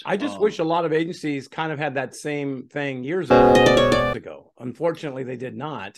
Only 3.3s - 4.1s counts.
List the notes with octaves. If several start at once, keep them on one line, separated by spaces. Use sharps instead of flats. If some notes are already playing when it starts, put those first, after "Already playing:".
Already playing: B2 G#3 C#4 C5
D#5
D5
C#5
D5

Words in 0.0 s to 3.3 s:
I just um, wish a lot of agencies kind of had that same thing years